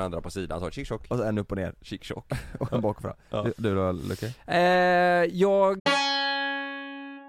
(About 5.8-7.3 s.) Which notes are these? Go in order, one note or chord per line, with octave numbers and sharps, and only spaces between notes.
C#4